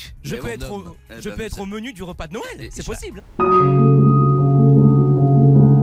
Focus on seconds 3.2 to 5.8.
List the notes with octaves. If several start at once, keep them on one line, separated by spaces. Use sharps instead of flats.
F#3 D#6
C#3
A3
D2
F#3
C#3
A3
D2
F#3
C#3
A3
D2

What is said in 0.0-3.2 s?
Je Mais peux au. Eh je ben, peux être au menu du repas de Noël. C'est possible.